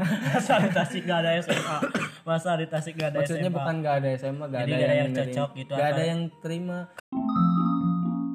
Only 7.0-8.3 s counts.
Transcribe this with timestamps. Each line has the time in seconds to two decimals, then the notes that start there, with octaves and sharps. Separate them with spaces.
7.12 A3 C4
7.29 D#6
7.35 F3 E6
7.50 D#6
7.58 A#3 C#4
7.65 D#6
7.81 F3
8.03 A#3 C#4